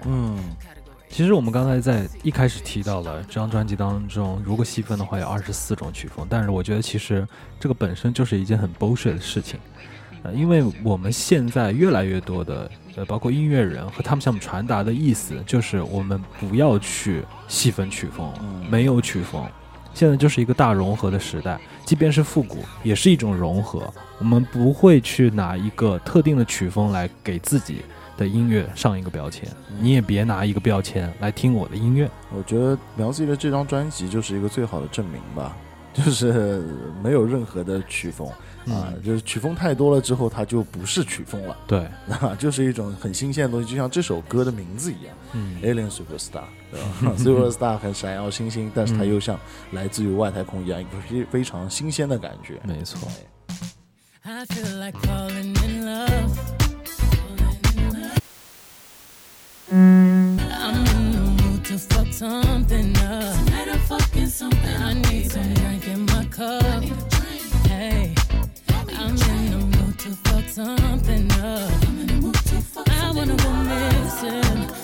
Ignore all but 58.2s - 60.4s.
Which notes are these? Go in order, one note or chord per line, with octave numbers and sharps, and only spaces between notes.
F#3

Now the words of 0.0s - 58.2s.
嗯，其实我们刚才在一开始提到了这张专辑当中，如果细分的话有二十四种曲风，但是我觉得其实 这个本身就是一件很 bullshit 的事情，呃，因为我们现在越来越多的呃，包括音乐人和他们向我们传达的意思，就是我们不要去细分曲风，没有曲风，现在就是一个大融合的时代，即便是复古，也是一种融合。我们不会去拿一个特定的曲风来给自己的音乐上一个标签，你也别拿一个标签来听我的音乐。我觉得苗子的这张专辑就是一个最好的证明吧，就是没有任何的曲风啊，就是曲风太多了之后，它就不是曲风了对，啊，就是一种很新鲜的东西，就像这首歌的名字一样嗯，，Alien Superstar，对吧？Superstar 很闪耀星星，但是它又像 来自于外太空一样，一个非非常新鲜的感觉。没错。I feel like falling in love.